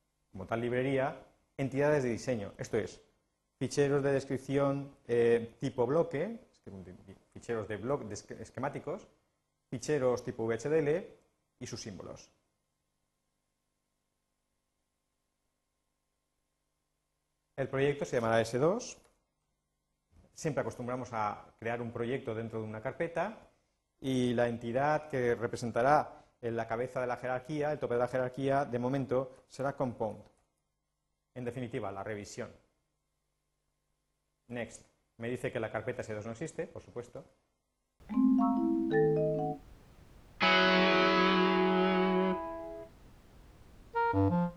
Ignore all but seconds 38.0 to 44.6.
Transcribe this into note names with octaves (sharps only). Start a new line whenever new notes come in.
G#3 A3 B3 C4
F5 A#5 C#6 E6
E4
D#3 A4 G5 A6 A#6
D#5
C#4 F#5
F#3 E4 G#4
A#4
G2
F3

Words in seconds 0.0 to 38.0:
como tal librería, entidades de diseño, esto es, ficheros de descripción eh, tipo bloque, ficheros de, bloque, esquemáticos, ficheros tipo VHDL y sus símbolos. El proyecto se llamará S2. Siempre acostumbramos a crear un proyecto dentro de una carpeta y la entidad que representará en la cabeza de la jerarquía, el tope de la jerarquía, de momento será compound. En definitiva, la revisión. Next. Me dice que la carpeta S2 no existe, por supuesto.